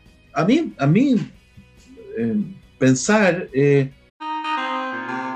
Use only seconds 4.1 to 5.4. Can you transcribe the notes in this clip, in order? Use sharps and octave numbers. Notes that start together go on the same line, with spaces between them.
D#4
D#4
C4
A#2
C3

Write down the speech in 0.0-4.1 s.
a mí, a mí eh, pensar eh,